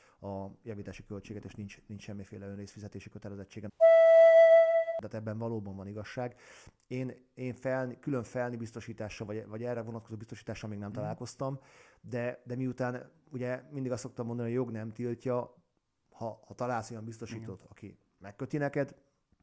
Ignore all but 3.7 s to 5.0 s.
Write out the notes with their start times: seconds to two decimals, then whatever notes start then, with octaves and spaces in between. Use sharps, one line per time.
3.81 E5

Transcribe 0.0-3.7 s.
a javítási költséget, és nincs, nincs semmiféle önrészfizetési kötelezettségem.